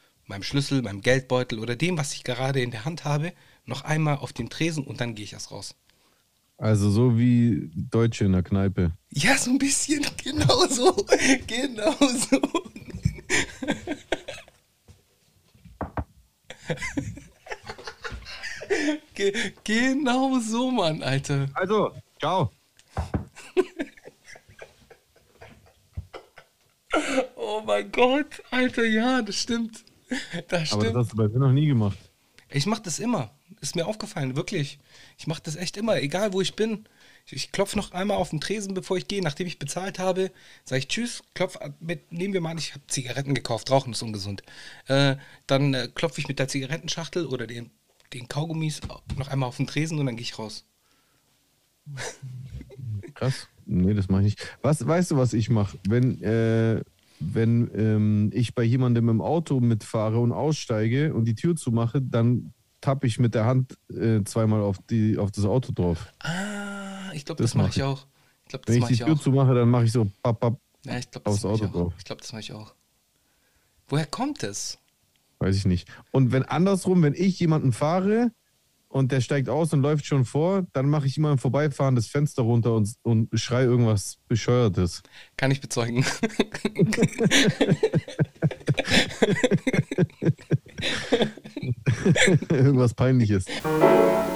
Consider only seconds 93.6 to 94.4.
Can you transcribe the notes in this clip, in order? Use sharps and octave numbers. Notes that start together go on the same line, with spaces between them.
D#3
F#3 A3 C#4 E4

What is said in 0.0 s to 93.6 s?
meinem Schlüssel, meinem Geldbeutel oder dem, was ich gerade in der Hand habe, noch einmal auf den Tresen und dann gehe ich erst raus. Also so wie Deutsche in der Kneipe. Ja, so ein bisschen, genau so, genau so. Ge genau so, Mann, Alter. Also, ciao. Oh mein Gott, Alter, ja, das stimmt. Das Aber das stimmt. hast du bei mir noch nie gemacht. Ich mache das immer. Ist mir aufgefallen, wirklich. Ich mache das echt immer, egal wo ich bin. Ich, ich klopfe noch einmal auf den Tresen, bevor ich gehe, nachdem ich bezahlt habe. Sage ich Tschüss, klopf mit, nehmen wir mal an, ich habe Zigaretten gekauft, Rauchen ist ungesund. Äh, dann äh, klopfe ich mit der Zigarettenschachtel oder den, den Kaugummis noch einmal auf den Tresen und dann gehe ich raus. Krass. Nee, das mache ich nicht. Was, weißt du, was ich mache? Wenn, äh, wenn ähm, ich bei jemandem im Auto mitfahre und aussteige und die Tür zumache, dann tappe ich mit der Hand äh, zweimal auf, die, auf das Auto drauf. Ah, ich glaube, das, Das mache mach ich auch. Ich glaube, das Wenn ich die Tür auch. zumache, dann mache ich so papp, papp. Ja, ich glaube, das aufs mache ich Auto auch. drauf. Ich glaube, das mache ich auch. Woher kommt es? Weiß ich nicht. Und wenn andersrum, wenn ich jemanden fahre und der steigt aus und läuft schon vor, dann mache ich immer im Vorbeifahren das Fenster runter und, und schrei irgendwas Bescheuertes. Kann ich bezeugen. irgendwas Peinliches.